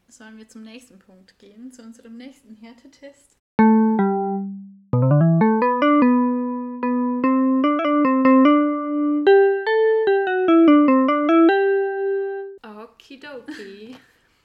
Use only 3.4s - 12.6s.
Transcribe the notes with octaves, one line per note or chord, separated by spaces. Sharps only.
A3
G3
B2
C3
D3
E3
A3
B3
D4
B3
B3
C4
D4
E4
D4
C4
C4
D4
G4
A4
G4
F#4
E4
D4
C4
D4
E4
G4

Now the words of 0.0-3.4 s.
Sollen wir zum nächsten Punkt gehen, zu unserem nächsten Härtetest?